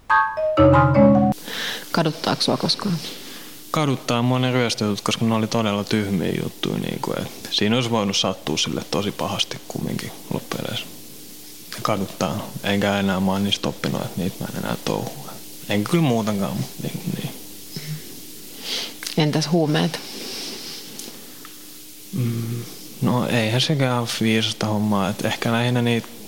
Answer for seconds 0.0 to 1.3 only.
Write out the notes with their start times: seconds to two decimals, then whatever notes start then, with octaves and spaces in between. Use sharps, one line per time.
0.10 A5 B5 C#6 D#6 G6 G#6
0.37 D#5
0.57 F2 C3 D4 D#4 C#5 E6
0.72 D3 G#5 B5 C6 D#6 F6
0.94 G#3 C#4 C#5 D5
1.15 F#5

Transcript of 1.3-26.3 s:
Kaduttaako sua koskaan? Kaduttaa monen ryöstöjutut, koska ne oli todella tyhmiä juttuja. Niin kuin, että siinä olisi voinut sattua sille tosi pahasti kumminkin loppujen kaduttaa. Enkä enää mä oon niistä oppinut, että niitä mä en enää touhua. Enkä kyllä muutenkaan, mutta niin. niin. Entäs huumeet? Mm, no eihän sekään ole viisasta hommaa. Että ehkä lähinnä niitä,